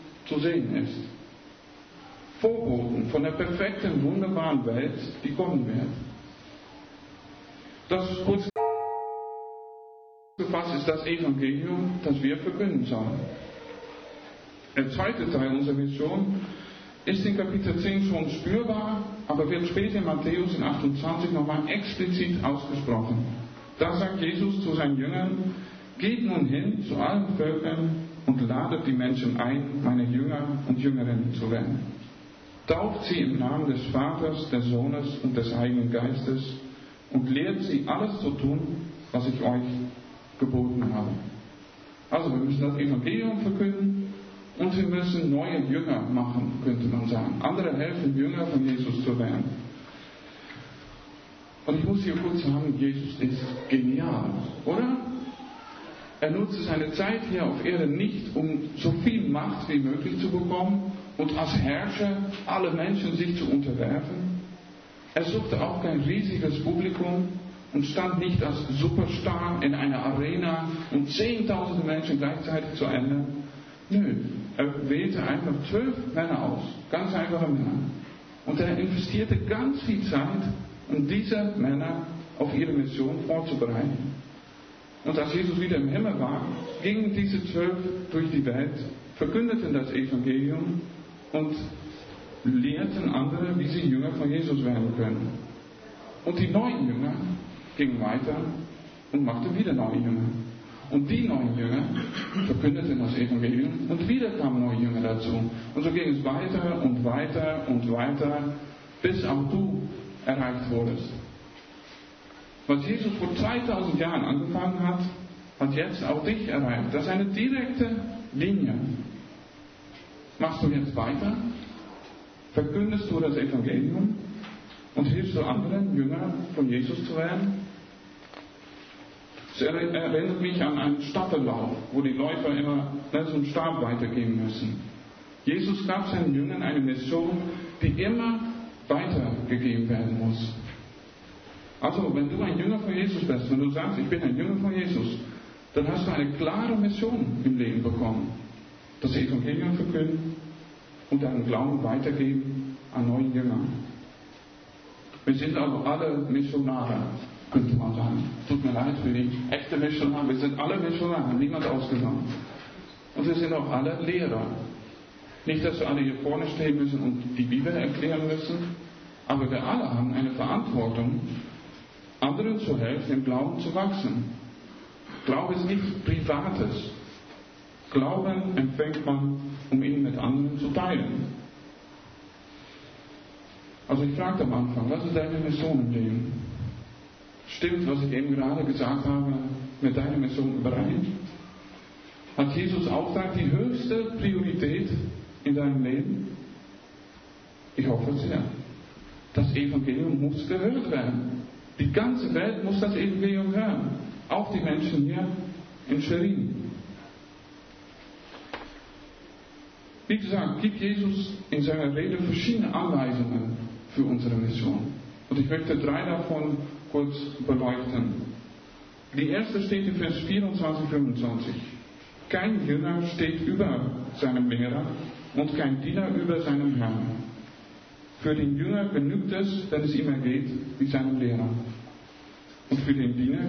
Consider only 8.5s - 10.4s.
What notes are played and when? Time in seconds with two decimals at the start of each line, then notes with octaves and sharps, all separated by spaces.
8.56 A4 F5 G#5 A#5